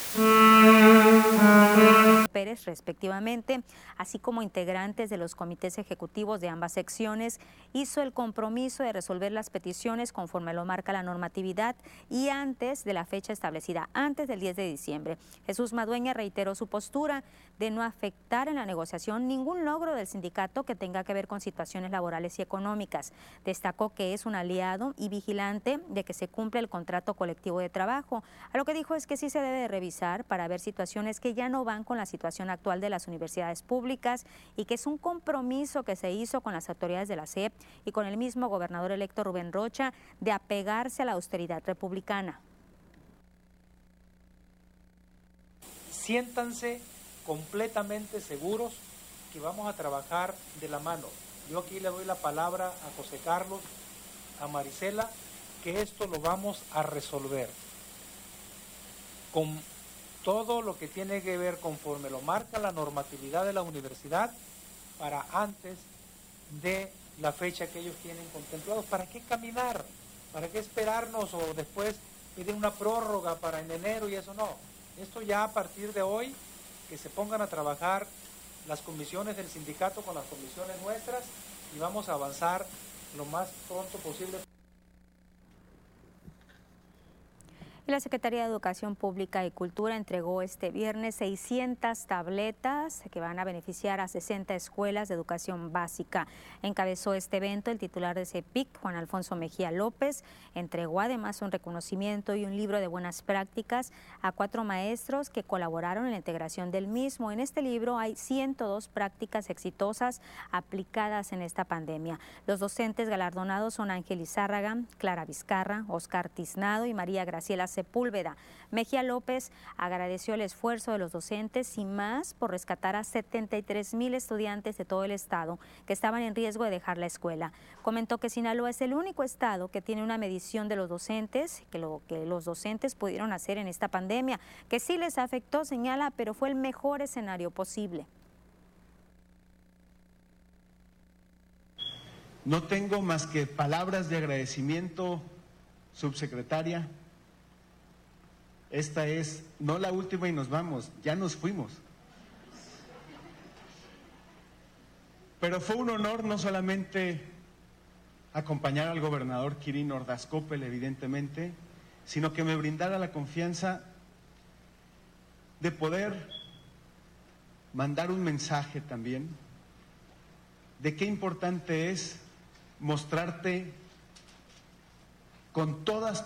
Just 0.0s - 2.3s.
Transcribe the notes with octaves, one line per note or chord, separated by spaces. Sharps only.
A3
G#3
A3